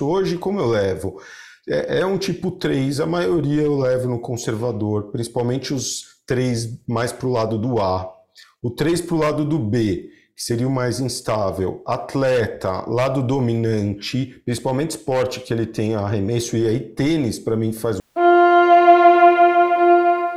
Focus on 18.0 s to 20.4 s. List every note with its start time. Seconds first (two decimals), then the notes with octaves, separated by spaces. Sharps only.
18.17 F4
19.77 F4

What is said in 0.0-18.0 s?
Hoje, como eu levo? É, é, um tipo 3, a maioria eu levo no conservador, principalmente os três mais para o lado do A. O 3 para o lado do B, que seria o mais instável. Atleta, lado dominante, principalmente esporte que ele tem arremesso, e aí tênis para mim faz